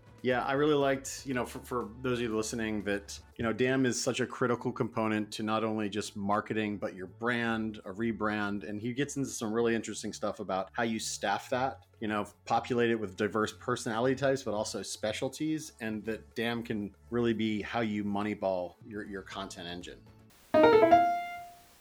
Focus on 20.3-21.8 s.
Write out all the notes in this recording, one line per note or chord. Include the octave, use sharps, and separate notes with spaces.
D#4
A#4
A4
E4
F5